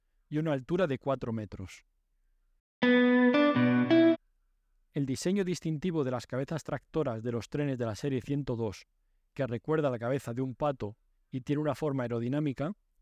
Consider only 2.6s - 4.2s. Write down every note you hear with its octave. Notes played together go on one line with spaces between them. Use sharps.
B3
D4
B2
E4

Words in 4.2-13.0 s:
El diseño distintivo de las cabezas tractoras de los trenes de la serie 102, que recuerda la cabeza de un pato y tiene una forma aerodinámica,